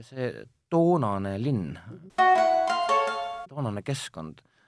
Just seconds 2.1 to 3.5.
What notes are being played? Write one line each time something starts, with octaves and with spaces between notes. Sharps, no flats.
F#4 D#5 F#5
E4 F#5
F5 C6
A4 C#5
F5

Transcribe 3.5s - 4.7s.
toonane keskkond